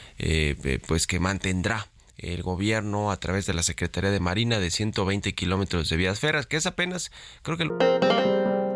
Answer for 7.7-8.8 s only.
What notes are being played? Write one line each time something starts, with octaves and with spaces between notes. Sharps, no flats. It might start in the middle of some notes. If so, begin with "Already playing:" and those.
Already playing: F3 A#4
C4 A#4
G3 C4
A#3
C4
G3
G3